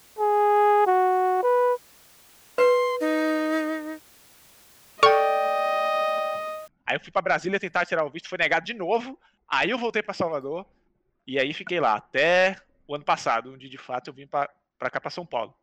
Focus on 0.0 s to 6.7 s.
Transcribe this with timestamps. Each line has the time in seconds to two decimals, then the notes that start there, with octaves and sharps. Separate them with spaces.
0.19 G#4
0.86 F#4
1.42 B4
2.58 B4 C6
3.00 D#4
5.03 A4 D5 D#5 G5 C#6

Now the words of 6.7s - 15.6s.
Aí eu fui para Brasília tentar tirar o visto, foi negado de novo. Aí eu voltei para Salvador e aí fiquei lá até o ano passado, onde de fato eu vim para cá para São Paulo.